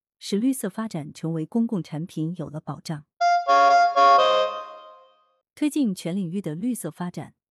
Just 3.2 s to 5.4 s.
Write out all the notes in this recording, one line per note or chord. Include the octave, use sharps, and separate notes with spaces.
F5
C#5 F5
F5
C#5 F5
C5 D#5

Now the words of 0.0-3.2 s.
使绿色发展成为公共产品有了保障，